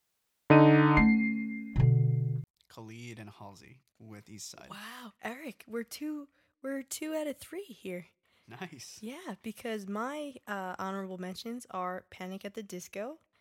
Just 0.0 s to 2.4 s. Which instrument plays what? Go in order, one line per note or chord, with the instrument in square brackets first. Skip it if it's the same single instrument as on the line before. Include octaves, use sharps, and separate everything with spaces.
[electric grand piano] D3 D#4 D#7
[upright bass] A3 C#4 [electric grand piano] C7
[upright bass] B2 D3